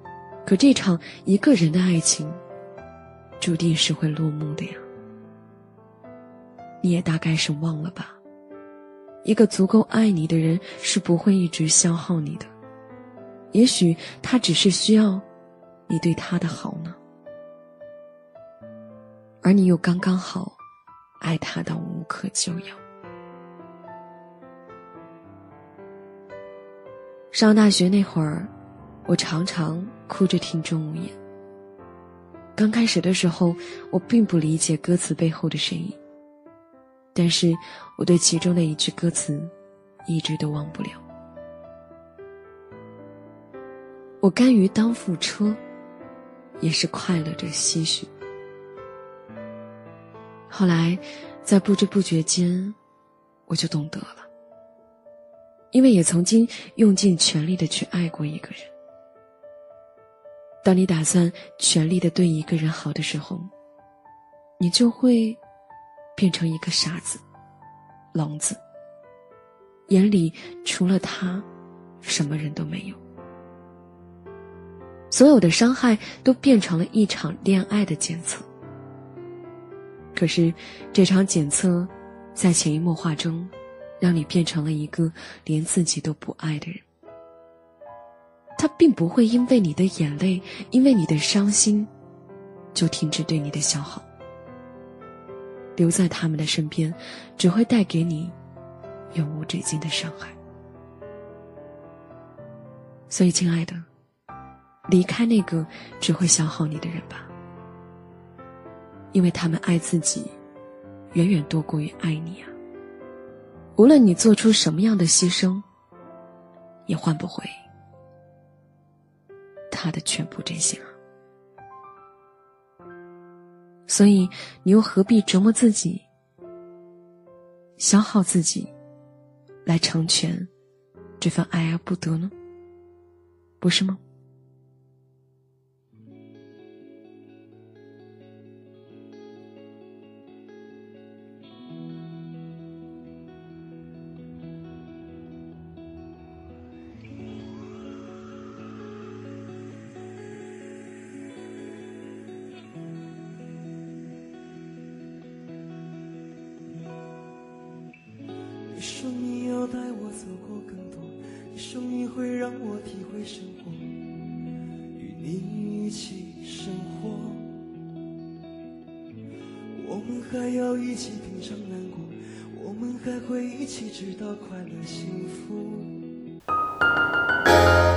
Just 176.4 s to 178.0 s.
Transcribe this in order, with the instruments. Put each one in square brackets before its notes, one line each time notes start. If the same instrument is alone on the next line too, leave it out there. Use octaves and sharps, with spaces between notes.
[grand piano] D#6
F6
F6
F6
F#6
[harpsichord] F2 F3 G#3 D#4 [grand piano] G#6
[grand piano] F6